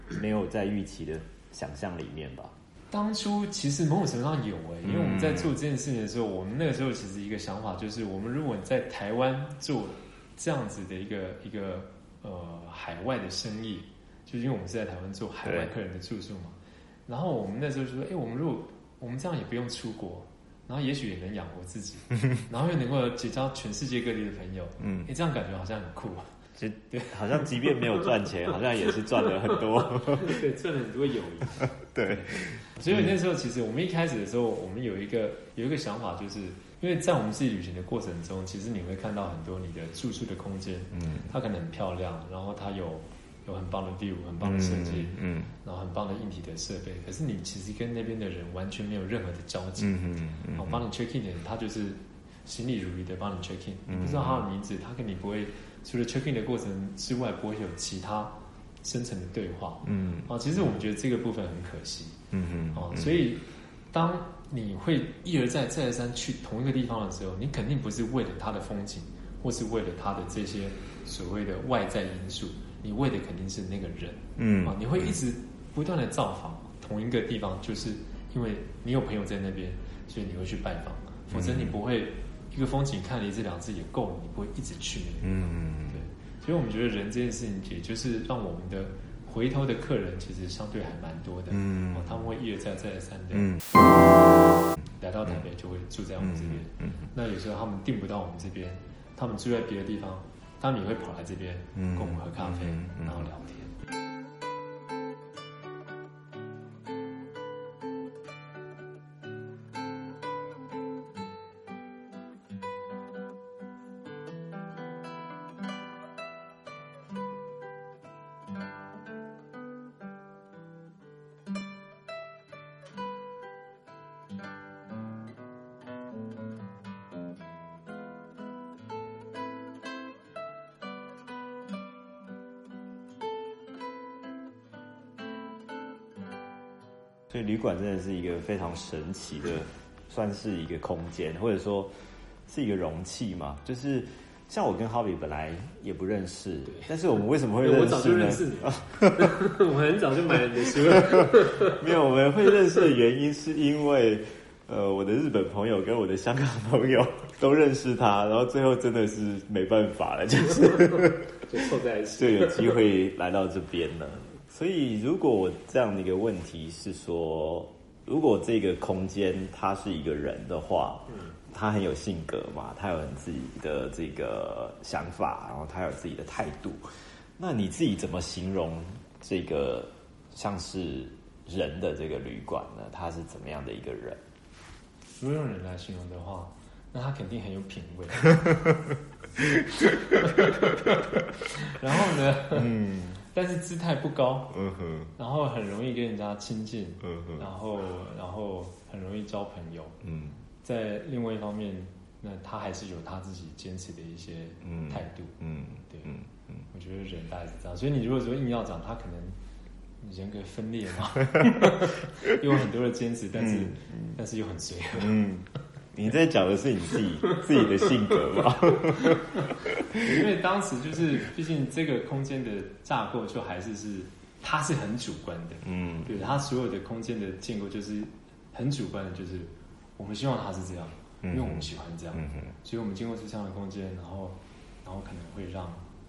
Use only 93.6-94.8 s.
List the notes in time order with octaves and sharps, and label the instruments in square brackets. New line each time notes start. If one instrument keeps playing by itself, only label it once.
[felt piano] F2 [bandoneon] D3 G4 [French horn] E3 [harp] C6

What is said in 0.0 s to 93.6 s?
没有在预期的想象里面吧。当初其实某种程度上有诶，因为我们在做这件事情的时候，我们那个时候其实一个想法就是，我们如果在台湾做这样子的一个一个呃海外的生意，就是因为我们是在台湾做海外客人的住宿嘛，然后我们那时候就说，哎，我们如果我们这样也不用出国，然后也许也能养活自己，然后又能够结交全世界各地的朋友，嗯，哎，这样感觉好像很酷啊。对，好像即便没有赚钱， 好像也是赚了很多。对，赚了很多友谊。对，所以那时候其实我们一开始的时候，我们有一个有一个想法，就是因为在我们自己旅行的过程中，其实你会看到很多你的住宿的空间，嗯，它可能很漂亮，然后它有 有很棒的 view，很棒的设计，嗯，然后很棒的硬体的设备，可是你其实跟那边的人完全没有任何的交集，嗯嗯嗯，帮你 check in 的人，他就是。行礼如仪的帮你 check in，你不知道他的名字，他跟你不会 除了 check in 的过程 之外，不会有其他深层的对话。嗯，啊，其实我们觉得这个部分很可惜。嗯嗯，啊，所以当你会一而再再而三去同一个地方的时候，你肯定不是为了它的风景，或是为了它的这些所谓的外在因素，你为的肯定是那个人。嗯，啊，你会一直不断的造访同一个地方，就是因为你有朋友在那边，所以你会去拜访。否则你不会一个风景看了一次两次也够了，你不会一直去。嗯，对。所以我们觉得人这件事情，也就是让我们的回头的客人其实相对还蛮多的。嗯，他们会一而再再而三的